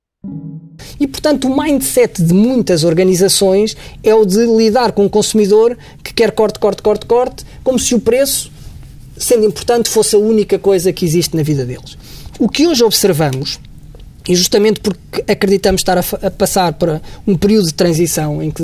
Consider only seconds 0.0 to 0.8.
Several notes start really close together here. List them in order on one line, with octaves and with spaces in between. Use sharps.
G3 C#4 D#3 E3